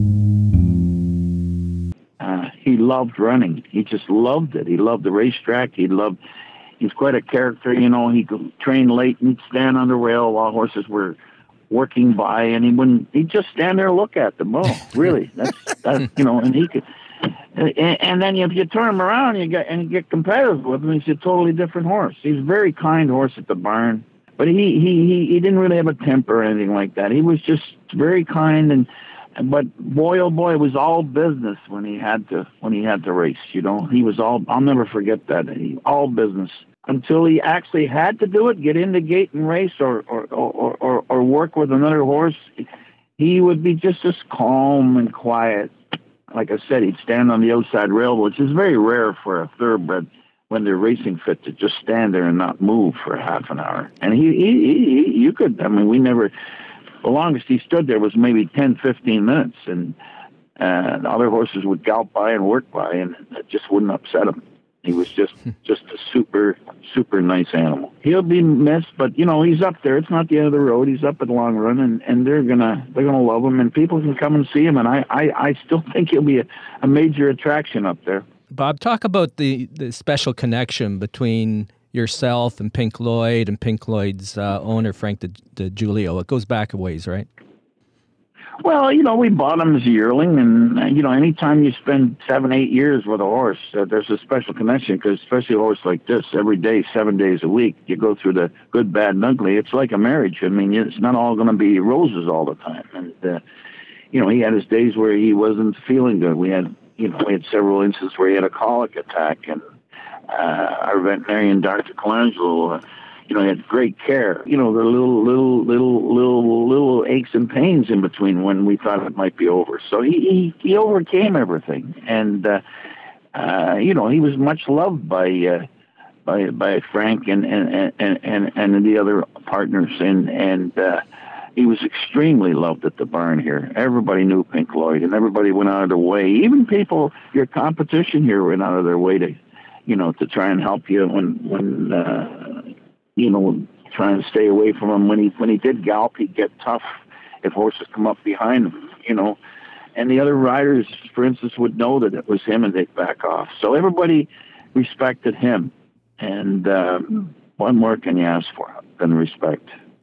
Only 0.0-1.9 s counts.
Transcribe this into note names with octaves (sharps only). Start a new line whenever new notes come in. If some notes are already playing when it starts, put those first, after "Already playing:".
Already playing: G#2
F2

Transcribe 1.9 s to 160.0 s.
Uh, he loved running. He just loved it. He loved the racetrack. He loved. He's quite a character, you know. He could train late and stand on the rail while horses were working by, and he wouldn't. He'd just stand there and look at them. Oh, really? That's that. You know, and he could. And, and then if you turn him around, and you get and you get competitive with him. He's a totally different horse. He's a very kind horse at the barn, but he he he, he didn't really have a temper or anything like that. He was just very kind and but boy, oh boy, it was all business when he had to when he had to race. You know, he was all. I'll never forget that. He, all business until he actually had to do it, get in the gate and race, or or or or, or work with another horse. He would be just as calm and quiet. Like I said, he'd stand on the outside rail, which is very rare for a thoroughbred when they're racing fit to just stand there and not move for half an hour. And he, he, he you could. I mean, we never the longest he stood there was maybe 10, 15 minutes, and and other horses would gallop by and work by, and it just wouldn't upset him. He was just hmm. just a super super nice animal. He'll be missed, but you know he's up there. It's not the end of the road. He's up at LongRun, and and they're gonna they're gonna love him, and people can come and see him. And I I, I still think he'll be a, a major attraction up there. Bob, talk about the the special connection between yourself and Pink Lloyd and Pink Lloyd's uh, owner Frank DiGiulio. It goes back a ways, right? Well, you know, we bought him as a yearling, and uh, you know, anytime you spend seven, eight years with a horse, uh, there's a special connection because, especially a horse like this, every day, seven days a week, you go through the good, bad, and ugly. It's like a marriage. I mean, it's not all going to be roses all the time, and uh, you know, he had his days where he wasn't feeling good. We had, you know, we had several instances where he had a colic attack, and our veterinarian, Dr. Colangelo. Uh, you know, had great care. You know, the little, little, little, little, little aches and pains in between when we thought it might be over. So he he, he overcame everything, and uh, uh, you know, he was much loved by uh, by by Frank and and and and, and the other partners, and and. Uh, he was extremely loved at the barn here. Everybody knew Pink Lloyd, and everybody went out of their way. Even people, your competition here, went out of their way to, you know, to try and help you when when uh, you know, trying to stay away from him. When he when he did gallop, he'd get tough if horses come up behind him, you know. And the other riders, for instance, would know that it was him and they'd back off. So everybody respected him. And uh, what more can you ask for than respect?